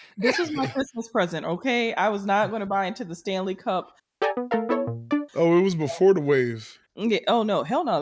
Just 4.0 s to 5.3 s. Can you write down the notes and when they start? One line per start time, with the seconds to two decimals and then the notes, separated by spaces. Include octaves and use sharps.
4.22 G4 A4 D5 G#5 A#5
4.37 B3
4.51 A3 A4 A#4 F5
4.69 B3 E4 A4 C#5
4.87 A#2
5.11 D4 D5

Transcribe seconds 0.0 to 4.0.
This is my Christmas present, okay? I was not going to buy into the Stanley Cup.